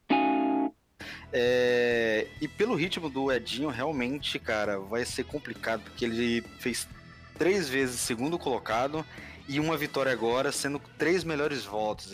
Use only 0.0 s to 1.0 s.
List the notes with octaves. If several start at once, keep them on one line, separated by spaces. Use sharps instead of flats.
A3 C#4 D#4 F#4 F5 G#5